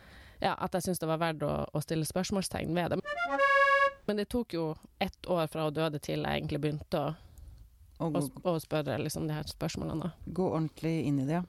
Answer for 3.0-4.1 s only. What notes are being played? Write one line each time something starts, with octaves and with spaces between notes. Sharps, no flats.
D5
F5
C#4
C#5